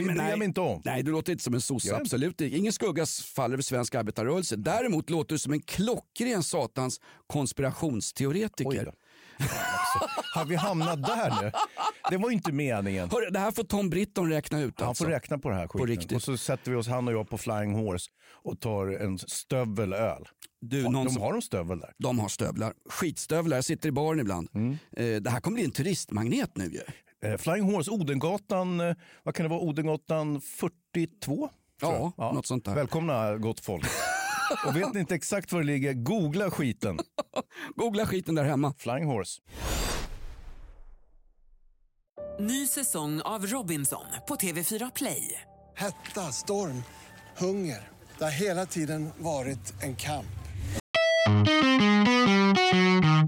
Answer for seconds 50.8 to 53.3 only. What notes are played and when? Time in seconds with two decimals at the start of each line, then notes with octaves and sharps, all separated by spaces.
50.96 E5
51.26 G#2
51.46 D#4
51.62 C4
51.80 G#3
52.06 B3
52.26 G3
52.56 F#4
52.73 F#3
53.03 D#3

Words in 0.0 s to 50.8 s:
bryr jag mig inte om. Nej, du låter inte som en sosse. Jag? Absolut. Ingen skugga faller över svensk arbetarrörelse. Däremot låter du som en klockren satans konspirationsteoretiker. Har vi hamnat där nu? Det var ju inte meningen. Hörru, det här får Tom Britton räkna ut. Han alltså. får räkna på det här skiten. riktigt. Och så sätter vi oss, han och jag, på Flying Horse och tar en stövel öl. Du, Ja, någon de som- har de stövel där. De har stövlar. Skitstövlar. Jag sitter i baren ibland. Mm. Eh, det här kommer bli en turistmagnet nu ju. Eh, Flying Horse, Odengatan, eh, vad kan det vara, Odengatan 42? tror Ja, jag. något sånt där. Välkomna gott folk. och vet ni inte exakt var det ligger, googla skiten. Googla skiten där hemma. Flying Horse. Ny säsong av Robinson på TV4 Play. Hetta, storm, hunger. Det har hela tiden varit en kamp.